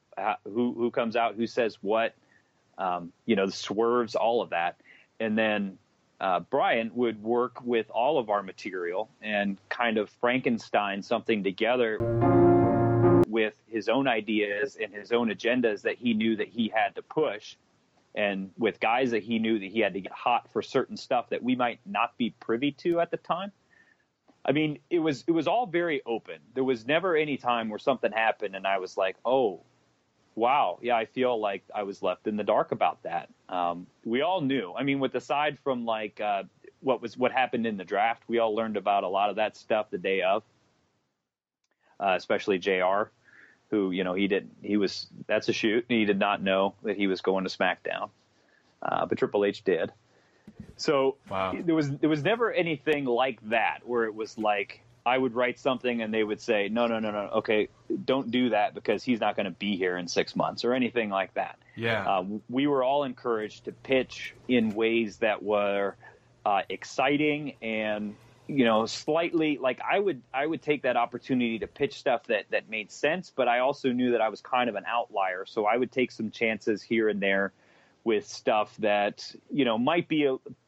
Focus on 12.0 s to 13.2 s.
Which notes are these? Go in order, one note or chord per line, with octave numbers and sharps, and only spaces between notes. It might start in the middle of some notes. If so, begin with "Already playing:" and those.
Already playing: A#2
F3 C#4 F4
A#2
F3 C#4 F4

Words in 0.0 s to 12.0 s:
Uh, who who comes out? Who says what? Um, you know, swerves, all of that, and then uh, Brian would work with all of our material and kind of Frankenstein something together